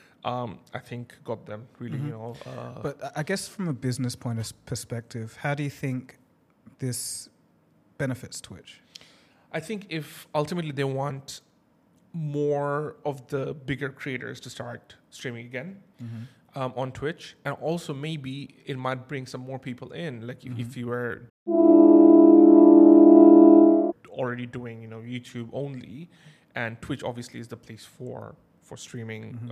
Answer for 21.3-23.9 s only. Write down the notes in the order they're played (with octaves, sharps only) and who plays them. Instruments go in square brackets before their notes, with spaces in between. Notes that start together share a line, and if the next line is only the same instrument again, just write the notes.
[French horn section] G#3 D4 E4 F4